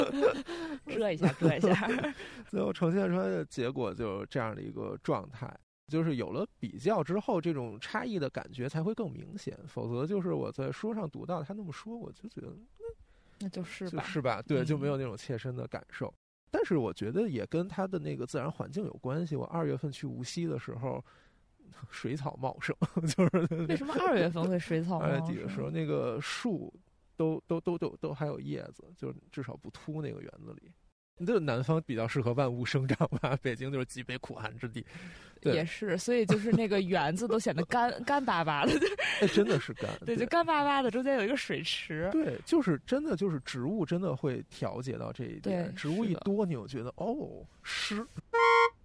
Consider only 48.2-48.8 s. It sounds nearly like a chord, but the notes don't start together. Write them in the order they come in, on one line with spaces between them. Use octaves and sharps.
A#4 C6 C#6